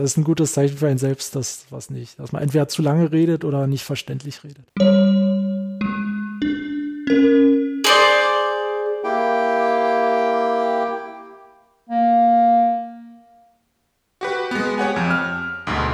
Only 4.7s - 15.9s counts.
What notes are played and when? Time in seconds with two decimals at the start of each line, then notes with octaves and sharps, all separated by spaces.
4.77 G3 C#5
5.81 G#3
6.42 D4
7.07 C#4 A#4
7.84 G#4 C5 D5
9.04 A#3 E4 G4 G5
11.90 A#3
14.21 F#4 G4 B4
14.51 G#3 B3
14.78 G4 C#5 F#5 G#5
14.96 F2
15.11 F6
15.67 D2 G#2 B2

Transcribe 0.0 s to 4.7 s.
ist ein gutes Zeichen für einen selbst, dass was nicht, dass man entweder zu lange redet oder nicht verständlich redet.